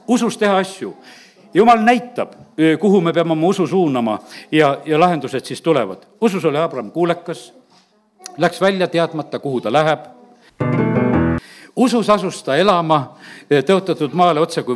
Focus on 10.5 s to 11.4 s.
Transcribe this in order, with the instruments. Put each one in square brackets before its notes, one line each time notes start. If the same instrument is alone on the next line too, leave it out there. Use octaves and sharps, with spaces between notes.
[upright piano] B2 [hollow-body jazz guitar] D3
[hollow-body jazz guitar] F3
[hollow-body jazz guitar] E3 [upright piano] A3
[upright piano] B2 [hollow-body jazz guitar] G3
[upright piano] E2 [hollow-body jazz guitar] E3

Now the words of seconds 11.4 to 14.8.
usus asus ta elama eh, tõotatud maale otse kui